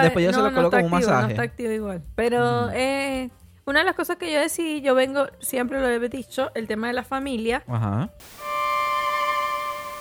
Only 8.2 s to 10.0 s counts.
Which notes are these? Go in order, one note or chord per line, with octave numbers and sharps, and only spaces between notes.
D5 C6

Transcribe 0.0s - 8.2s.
Después yo se lo coloco está como un No masaje. está activo igual. Pero eh, una de las cosas que yo decidí, yo vengo, siempre lo he dicho, el tema de la familia. Ajá.